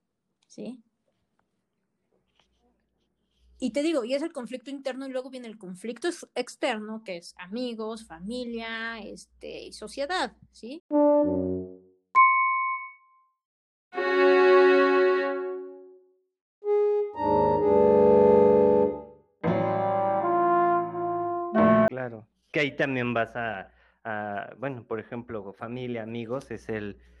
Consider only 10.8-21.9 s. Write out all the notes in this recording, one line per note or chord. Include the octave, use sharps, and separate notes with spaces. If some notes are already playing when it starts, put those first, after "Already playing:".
D4
F#2
C6 C#7
C#4 F#4
G#4
D#2 G#2 D4 A#5
D2 G2 D4 G#4
A1 F#3 G3
F4
F4
A#1 D#3 A3 F#4